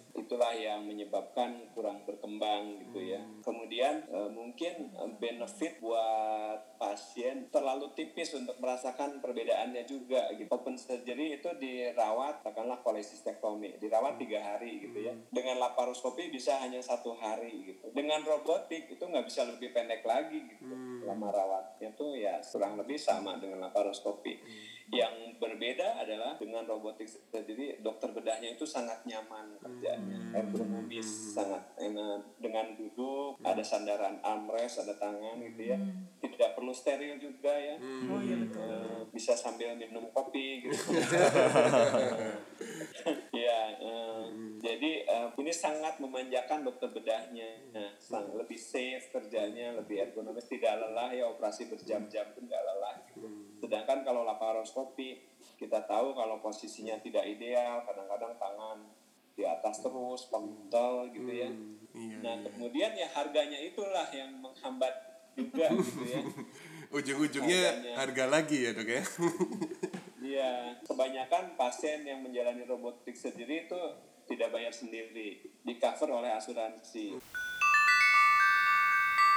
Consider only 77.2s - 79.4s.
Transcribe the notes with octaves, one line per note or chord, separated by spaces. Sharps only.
F#6
D6 E7
A6
F#6 B6
C#7
D6
G6
D6
G6
D6 B6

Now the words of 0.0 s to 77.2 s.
Itulah yang menyebabkan kurang berkembang gitu ya. Kemudian eh, mungkin eh, benefit buat pasien terlalu tipis untuk merasakan perbedaannya juga gitu. Open surgery itu dirawat katakanlah kolesistektomi, dirawat tiga hari gitu ya. Dengan laparoskopi bisa hanya satu hari gitu. Dengan robotik itu nggak bisa lebih pendek lagi gitu. Lama rawatnya tuh ya kurang lebih sama dengan laparoskopi. Yang berbeda adalah dengan robotik surgery dokter bedahnya itu sangat nyaman kerjanya, ergonomis, sangat enak. Dengan duduk, ada sandaran armrest, ada tangan gitu ya. Tidak perlu steril juga ya. Oh iya betul. Eh, bisa sambil minum kopi gitu. ya, eh, jadi eh, ini sangat memanjakan dokter bedahnya. Nah, sang, lebih safe kerjanya, lebih ergonomis, tidak lelah ya operasi berjam-jam pun nggak lelah. Gitu. Sedangkan kalau laparoskopi kita tahu kalau posisinya tidak ideal, kadang-kadang tangan di atas terus, penggal gitu ya. Iya, Nah, kemudian ya harganya itulah yang menghambat juga gitu ya. Ujung-ujungnya Harganya. harga lagi ya dok ya. Iya, kebanyakan pasien yang menjalani robotik surgery itu tidak bayar sendiri, di cover oleh asuransi.